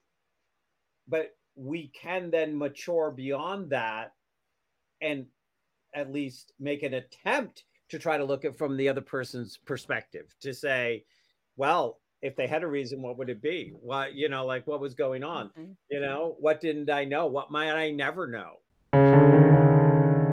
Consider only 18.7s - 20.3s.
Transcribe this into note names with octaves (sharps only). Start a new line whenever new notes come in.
C#3
D3
D#3
C#3